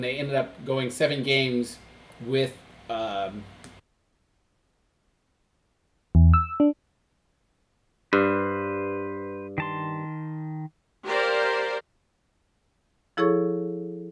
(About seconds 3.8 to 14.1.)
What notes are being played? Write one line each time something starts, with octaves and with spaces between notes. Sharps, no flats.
E2
E6
D4
G2 B4 C5
D#3 A5 C6
G4 A#4 C5 D5 F5
F3 E4 G#4 A4 C#5 C#6